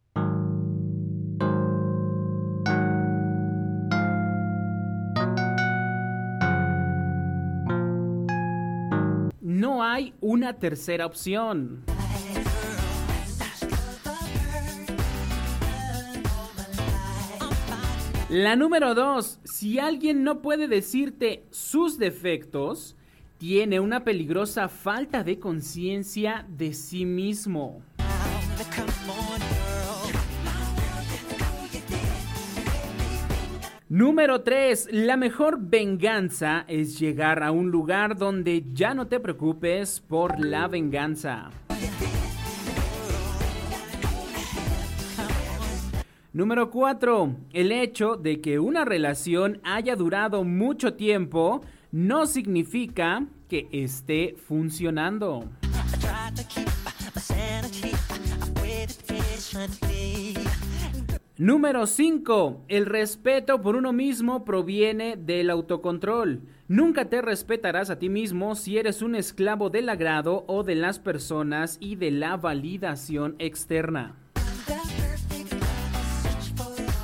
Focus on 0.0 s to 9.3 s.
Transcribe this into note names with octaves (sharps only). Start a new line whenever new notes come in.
G#2 D#3 F#3
G#2 D#3 F#3 C5
G#2 D#3 F#3 F#5
G#2 F3 F5
A#2 F#3 D#5
F#5
F#5
F#2 C#3 F3 F#5
A#2 F3
G#5
G#2 D#3 F#3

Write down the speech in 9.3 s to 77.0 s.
No hay una tercera opción. La número dos, si alguien no puede decirte sus defectos, tiene una peligrosa falta de conciencia de sí mismo. Número 3. La mejor venganza es llegar a un lugar donde ya no te preocupes por la venganza. Número 4. El hecho de que una relación haya durado mucho tiempo no significa que esté funcionando. Número 5. El respeto por uno mismo proviene del autocontrol. Nunca te respetarás a ti mismo si eres un esclavo del agrado o de las personas y de la validación externa.